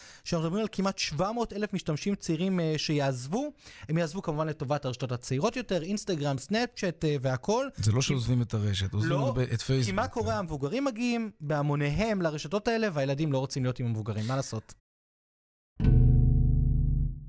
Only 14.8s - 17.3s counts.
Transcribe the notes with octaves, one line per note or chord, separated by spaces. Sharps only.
E1 D2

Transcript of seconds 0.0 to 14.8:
שאנחנו מדברים על כמעט 700 אלף משתמשים צעירים שיעזבו, הם יעזבו כמובן לטובת הרשתות הצעירות יותר, אינסטגרם, סנאפצ'אט והכל. זה לא שעוזבים את הרשת, עוזבים לא, את פייסבוק. כי מה קורה? המבוגרים מגיעים בהמוניהם לרשתות האלה, והילדים לא רוצים להיות עם המבוגרים, מה לעשות?